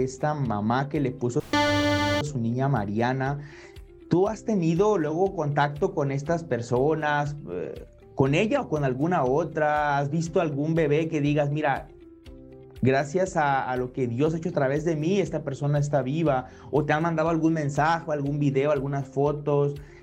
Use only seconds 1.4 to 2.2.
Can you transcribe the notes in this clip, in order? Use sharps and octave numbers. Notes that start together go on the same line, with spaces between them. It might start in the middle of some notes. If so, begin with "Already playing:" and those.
G#2 D4
G2
F#2
G2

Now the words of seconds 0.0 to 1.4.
esta mamá que le puso